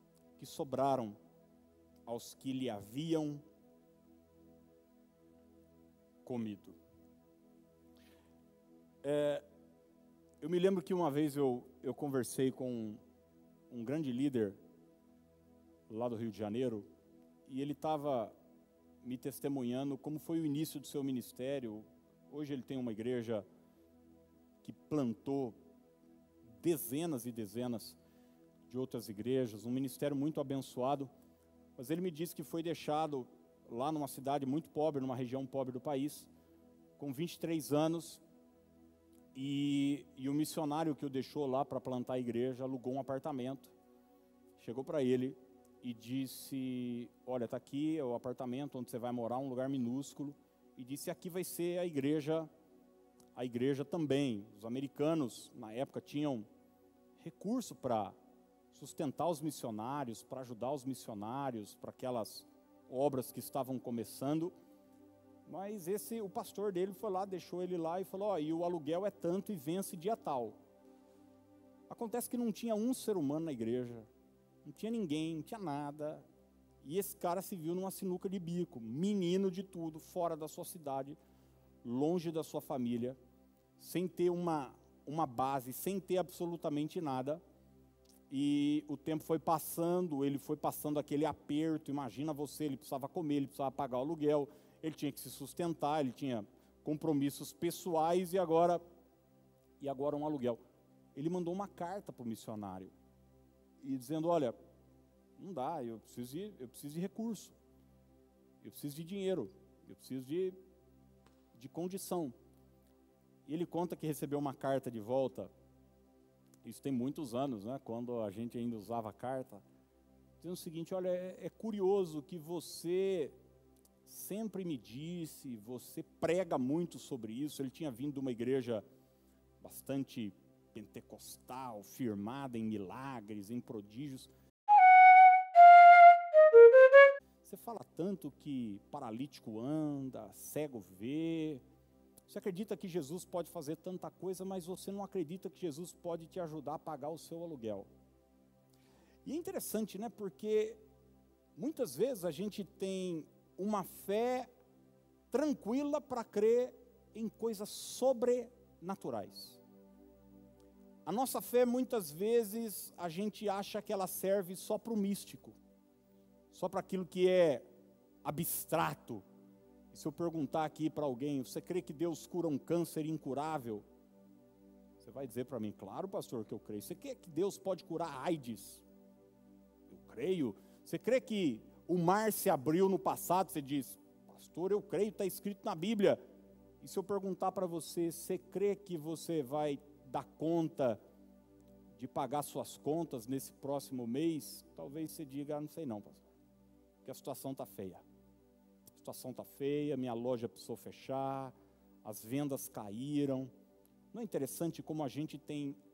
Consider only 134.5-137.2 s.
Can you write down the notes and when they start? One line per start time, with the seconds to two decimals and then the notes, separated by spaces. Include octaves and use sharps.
134.69 G#5
134.78 F#5
135.56 F5
136.33 D#5
136.52 A#4
136.72 C5
136.92 C#5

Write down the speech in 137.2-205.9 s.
Você fala tanto que paralítico anda, cego vê, Você acredita que Jesus pode fazer tanta coisa, mas você não acredita que Jesus pode te ajudar a pagar o seu aluguel. E é interessante, né? Porque muitas vezes a gente tem uma fé tranquila para crer em coisas sobrenaturais. A nossa fé, muitas vezes, a gente acha que ela serve só para o místico, só para aquilo que é abstrato. E se eu perguntar aqui para alguém, você crê que Deus cura um câncer incurável? Você vai dizer para mim, claro, pastor, que eu creio. Você crê que Deus pode curar AIDS? Eu creio. Você crê que o mar se abriu no passado? Você diz, pastor, eu creio, está escrito na Bíblia. E se eu perguntar para você, você crê que você vai dar conta de pagar suas contas nesse próximo mês, talvez você diga, ah, não sei não, pastor, porque a situação está feia. A situação está feia, minha loja precisou fechar, as vendas caíram. Não é interessante como a gente tem